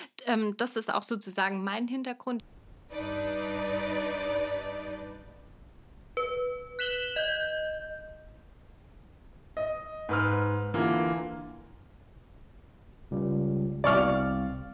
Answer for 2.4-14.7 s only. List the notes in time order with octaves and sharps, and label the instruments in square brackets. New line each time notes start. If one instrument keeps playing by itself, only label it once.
[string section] G2 D4 D#4 B4 D5
[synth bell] B4
F#6 B6 E7 F#7 G7
D#5 G6
[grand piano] D#5
G#2 B4 F6
D3 E3 A#3 F4
[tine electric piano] C#2 G3
[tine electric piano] C2 C4 F5 [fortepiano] D5 C#6 F6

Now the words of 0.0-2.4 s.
ähm, das ist auch sozusagen mein Hintergrund.